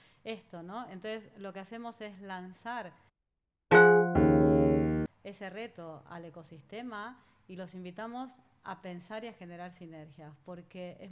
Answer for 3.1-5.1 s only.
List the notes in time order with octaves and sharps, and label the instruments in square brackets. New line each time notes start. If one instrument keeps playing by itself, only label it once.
[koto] F3 F#5 [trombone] G#4
[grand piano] D#2 [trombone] C#3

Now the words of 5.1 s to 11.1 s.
ese reto al ecosistema y los invitamos a pensar y a generar sinergias, porque es